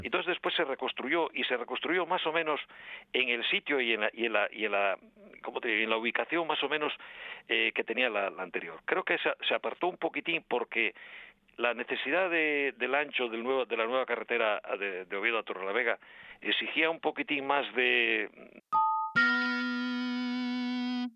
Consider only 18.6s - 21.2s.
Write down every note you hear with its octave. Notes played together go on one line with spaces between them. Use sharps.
A5 D#6
B3 F6 A#6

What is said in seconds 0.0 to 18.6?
Entonces después se reconstruyó y se reconstruyó más o menos en el sitio y en la, y en la, y en la ¿cómo te diré? En la ubicación más o menos eh, que tenía la, la anterior. Creo que se, se apartó un poquitín porque la necesidad de, del ancho del nuevo, de la nueva carretera de, de Oviedo a Torrelavega exigía un poquitín más de,